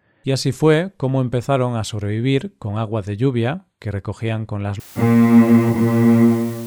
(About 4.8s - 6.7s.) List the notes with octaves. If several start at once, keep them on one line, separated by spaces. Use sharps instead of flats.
A#2
A#2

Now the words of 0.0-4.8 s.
Y así fue como empezaron a sobrevivir con agua de lluvia que recogían con las